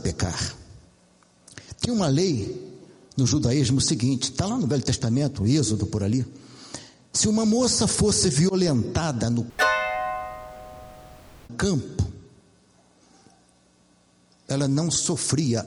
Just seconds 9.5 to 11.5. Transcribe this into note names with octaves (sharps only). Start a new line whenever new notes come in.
C5 D#5 F#5 A5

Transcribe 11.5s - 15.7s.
campo, ela não sofria